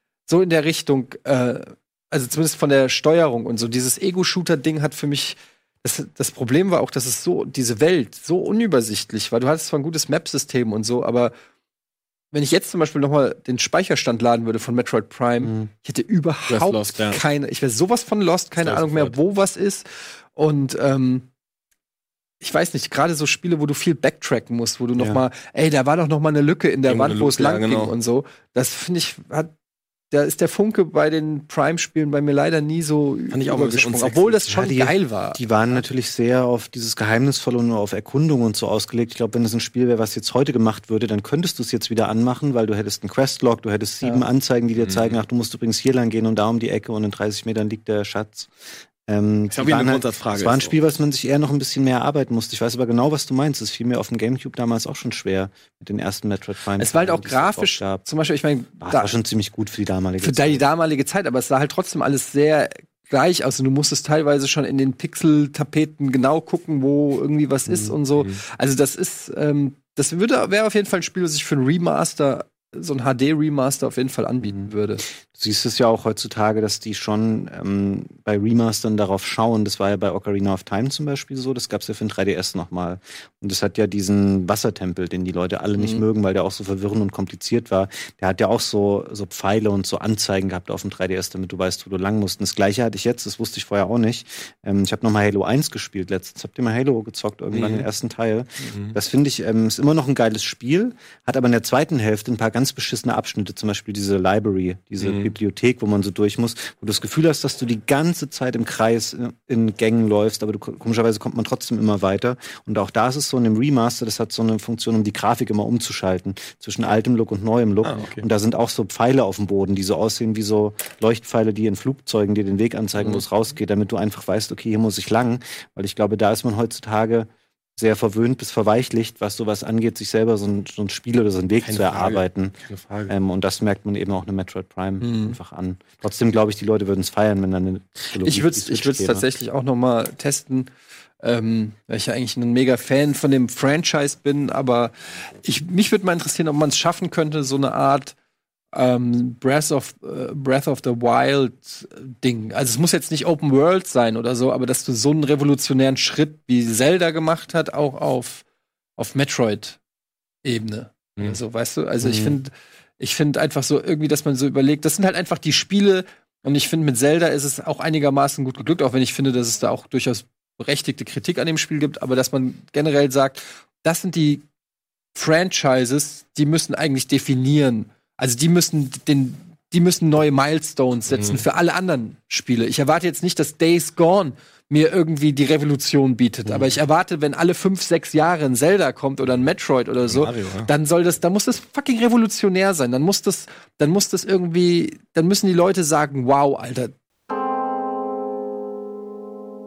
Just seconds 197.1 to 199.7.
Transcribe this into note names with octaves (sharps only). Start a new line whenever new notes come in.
G#3 B3 C4 A4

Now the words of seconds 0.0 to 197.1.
So in der Richtung, äh, also zumindest von der Steuerung und so. Dieses Ego-Shooter-Ding hat für mich. Das, das Problem war auch, dass es so, diese Welt so unübersichtlich war. Du hattest zwar ein gutes Map-System und so, aber wenn ich jetzt zum Beispiel noch mal den Speicherstand laden würde von Metroid Prime, Mhm. ich hätte überhaupt lost, ja. keine, ich wäre sowas von lost, keine Ahnung mehr, wo was ist. Und ähm, ich weiß nicht, gerade so Spiele, wo du viel backtracken musst, wo du noch Ja. mal, ey, da war doch noch mal eine Lücke in der Irgendwo Wand, wo es Lücke, ja, lang genau. ging und so. Das finde ich, hat, da ist der Funke bei den Prime-Spielen bei mir leider nie so Fand ich auch übergesprungen, obwohl das Ja, schon die- geil war. Die waren natürlich sehr auf dieses Geheimnisvolle und auf Erkundung und so ausgelegt. Ich glaube, wenn es ein Spiel wäre, was jetzt heute gemacht würde, dann könntest du es jetzt wieder anmachen, weil du hättest einen Questlog, du hättest sieben Ja. Anzeigen, die dir Mhm. zeigen, ach, du musst übrigens hier lang gehen und da um die Ecke und in 30 Metern liegt der Schatz. Ähm, die wie eine halt- Grundsatzfrage. Es war ein. Spiel, was man sich eher noch ein bisschen mehr erarbeiten musste. Ich weiß aber genau, was du meinst. Es fiel mir auf dem Gamecube damals auch schon schwer mit den ersten Metroid Prime. Es war halt auch grafisch, zum Beispiel, ich meine, Ah, das da, war schon ziemlich gut für die damalige für die damalige Zeit, aber es sah halt trotzdem alles sehr gleich aus. Und du musstest teilweise schon in den Pixel-Tapeten genau gucken, wo irgendwie was ist und so. Mhm. Also das ist, ähm, das würde wäre auf jeden Fall ein Spiel, das sich für ein Remaster, so ein HD-Remaster auf jeden Fall anbieten würde. Du siehst es ja auch heutzutage, dass die schon ähm, bei Remastern darauf schauen. Das war ja bei Ocarina of Time zum Beispiel so. Das gab es ja für den 3DS nochmal. Und das hat ja diesen Wassertempel, den die Leute alle nicht Mhm. mögen, weil der auch so verwirrend und kompliziert war. Der hat ja auch so, so Pfeile und so Anzeigen gehabt auf dem 3DS, damit du weißt, wo du lang musst. Und das gleiche hatte ich jetzt, das wusste ich vorher auch nicht. Ähm, ich habe nochmal Halo 1 gespielt letztens. Habt ihr mal Halo gezockt, irgendwann Mhm. den ersten Teil? Mhm. Das finde ich, ähm, ist immer noch ein geiles Spiel, hat aber in der zweiten Hälfte ein paar ganz beschissene Abschnitte, zum Beispiel diese Library, diese Mhm. Bibliothek, wo man so durch muss, wo du das Gefühl hast, dass du die ganze Zeit im Kreis in, in Gängen läufst, aber du, komischerweise kommt man trotzdem immer weiter. Und auch da ist es so in dem Remaster, das hat so eine Funktion, um die Grafik immer umzuschalten, zwischen altem Look und neuem Look. Ah, okay. Und da sind auch so Pfeile auf dem Boden, die so aussehen wie so Leuchtpfeile, die in Flugzeugen dir den Weg anzeigen, wo Mhm. es rausgeht, damit du einfach weißt, okay, hier muss ich lang. Weil ich glaube, da ist man heutzutage sehr verwöhnt bis verweichlicht, was sowas angeht, sich selber so ein, so ein Spiel oder so einen Weg Keine zu erarbeiten. Keine Frage. Ähm, und das merkt man eben auch eine Metroid Prime Mhm. einfach an. Trotzdem glaube ich, die Leute würden es feiern, wenn dann eine Trilogie Ich würde es tatsächlich auch noch mal testen, ähm, weil ich ja eigentlich ein mega Fan von dem Franchise bin, aber ich, mich würde mal interessieren, ob man es schaffen könnte, so eine Art ähm, Breath of äh, Breath of the Wild äh, Ding. Also es muss jetzt nicht Open World sein oder so, aber dass du so einen revolutionären Schritt wie Zelda gemacht hat, auch auf auf Metroid Ebene. Mhm. Also, weißt du, also ich Mhm. finde ich finde einfach so irgendwie, dass man so überlegt, das sind halt einfach die Spiele und ich finde mit Zelda ist es auch einigermaßen gut geglückt, auch wenn ich finde, dass es da auch durchaus berechtigte Kritik an dem Spiel gibt, aber dass man generell sagt, das sind die Franchises, die müssen eigentlich definieren. Also die müssen den, die müssen neue Milestones setzen Mhm. für alle anderen Spiele. Ich erwarte jetzt nicht, dass Days Gone mir irgendwie die Revolution bietet, aber ich erwarte, wenn alle fünf, sechs Jahre ein Zelda kommt oder ein Metroid oder so, Mario, ja. dann soll das, dann muss das fucking revolutionär sein. Dann muss das, dann muss das irgendwie, dann müssen die Leute sagen, wow, Alter,